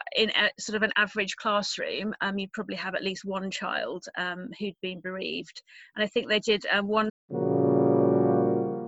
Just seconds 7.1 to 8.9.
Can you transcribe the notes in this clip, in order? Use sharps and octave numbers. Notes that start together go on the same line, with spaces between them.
A#2 C#3 F3 G3 A#3 F#4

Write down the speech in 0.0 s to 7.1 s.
in a, sort of an average classroom, um, you'd probably have at least one child um, who'd been bereaved. And I think they did um, one